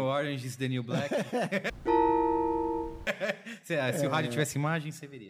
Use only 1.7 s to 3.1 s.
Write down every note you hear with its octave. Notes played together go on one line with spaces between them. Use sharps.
E4 F4 A#4 A5 A#5